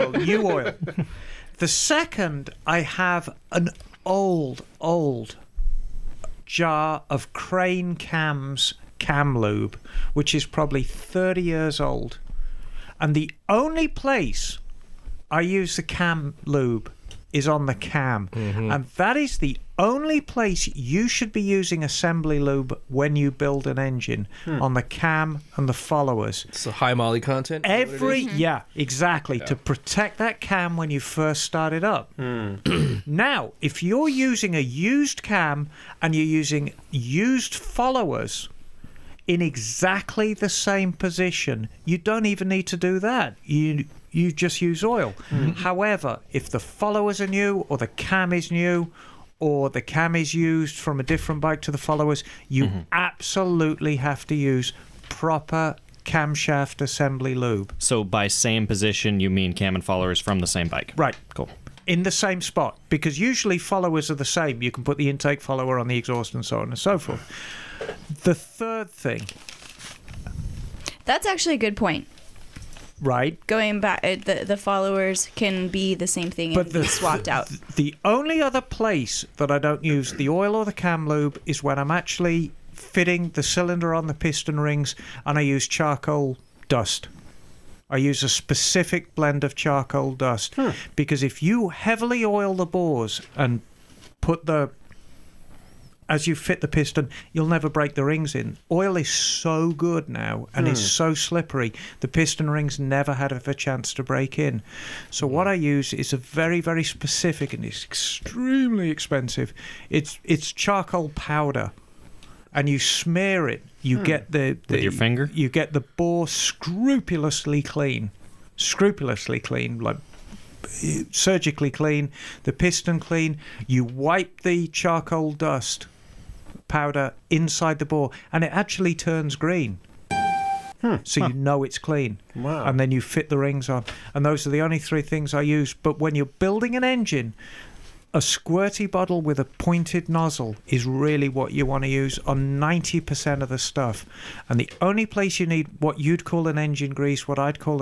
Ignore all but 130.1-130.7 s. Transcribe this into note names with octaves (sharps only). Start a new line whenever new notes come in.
G5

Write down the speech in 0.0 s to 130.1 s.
oil. You oil. the second, I have an old, old jar of Crane Cams cam lube, which is probably 30 years old. And the only place I use the cam lube is on the cam. Mm-hmm. And that is the only place you should be using assembly lube when you build an engine hmm. on the cam and the followers. So high moly content. is what it Every yeah, exactly to protect that cam when you first start it up. Hmm. now, if you're using a used cam and you're using used followers in exactly the same position, you don't even need to do that. You you just use oil. Mm. However, if the followers are new or the cam is new or the cam is used from a different bike to the followers, you mm-hmm. absolutely have to use proper camshaft assembly lube. So by same position, you mean cam and followers from the same bike? Right. Cool. In the same spot, because usually followers are the same. You can put the intake follower on the exhaust and so on and so forth. The third thing, That's actually a good point. right? Going back, uh, the the followers can be the same thing and be swapped out. The only other place that I don't use the oil or the cam lube is when I'm actually fitting the cylinder on the piston rings and I use charcoal dust. I use a specific blend of charcoal dust because if you heavily oil the bores and put the as you fit the piston, you'll never break the rings in. Oil is so good now and Hmm. is so slippery, the piston rings never had a chance to break in. So what I use is a very, very specific and it's extremely expensive. It's it's charcoal powder. And you smear it. You Hmm. get the, the With your finger? You get the bore scrupulously clean, scrupulously clean, like surgically clean, the piston clean. You wipe the charcoal dust powder inside the bore, and it actually turns green.